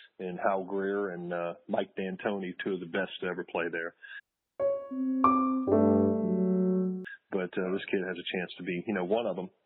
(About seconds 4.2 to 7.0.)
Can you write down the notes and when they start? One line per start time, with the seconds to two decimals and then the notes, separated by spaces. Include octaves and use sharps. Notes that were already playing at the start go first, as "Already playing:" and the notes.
4.60 C#5
4.92 C4
5.24 D6
5.67 G2 G3 A3
6.24 F#3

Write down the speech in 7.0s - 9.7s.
But, uh, this kid has a chance to be, you know, one of them.